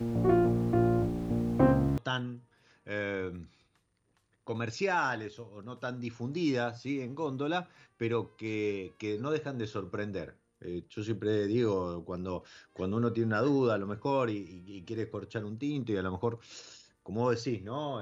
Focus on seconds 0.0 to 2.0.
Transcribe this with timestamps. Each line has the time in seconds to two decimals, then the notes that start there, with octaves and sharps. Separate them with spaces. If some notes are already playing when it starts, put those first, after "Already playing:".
Already playing: A#2
0.15 A#1
0.24 F#4
0.29 F4
0.44 A#2
0.73 A#1 F4
1.02 A#1
1.30 A#2
1.59 C#2 C4 C5